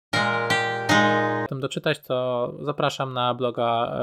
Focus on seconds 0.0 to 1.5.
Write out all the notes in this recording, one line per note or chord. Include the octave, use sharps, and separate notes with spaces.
A#2 G#3 A#4
G4
A#2 G#3 D#4